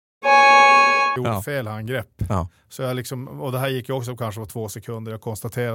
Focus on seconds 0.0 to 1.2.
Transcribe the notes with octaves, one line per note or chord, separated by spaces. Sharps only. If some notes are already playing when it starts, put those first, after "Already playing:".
C#5 G#5